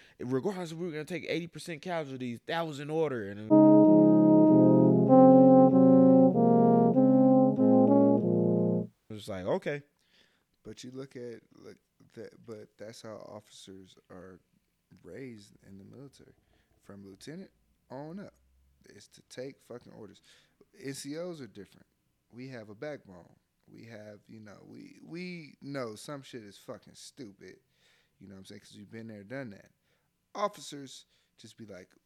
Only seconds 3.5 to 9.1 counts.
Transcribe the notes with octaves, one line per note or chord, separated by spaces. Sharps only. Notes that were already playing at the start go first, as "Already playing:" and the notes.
Already playing: C#3 G#3 D#4
C#3 F3 G#3
C3 F3 G#3
C#3 F#3 C4
C3 F#3 C4
C3 F3 G#3 A#3
C#3 G#3 C4
A#2 G#3 C4
C#4
A#2 F3 G#3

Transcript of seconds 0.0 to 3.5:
regardless if we were gonna take eighty percent casualties, that was an order, and it